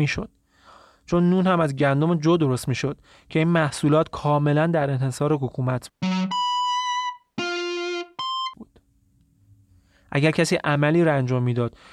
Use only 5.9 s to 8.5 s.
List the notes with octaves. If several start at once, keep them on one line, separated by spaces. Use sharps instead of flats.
F#3
B5
F4
C6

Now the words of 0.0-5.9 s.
می‌شد. چون نون هم از گندم جو درست می‌شد که این محصولات کاملا در انحصار حکومت